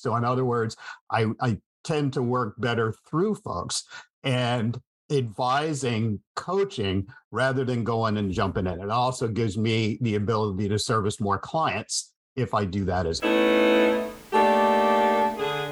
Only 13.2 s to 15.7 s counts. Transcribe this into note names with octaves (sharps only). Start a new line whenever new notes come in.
A3 B3 C#4 D#4 E4
A3 A#3 D4 D#4 G4
D3 G#4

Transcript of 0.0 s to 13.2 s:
So, in other words, I, I tend to work better through folks and advising coaching rather than going and jumping in. It also gives me the ability to service more clients if I do that as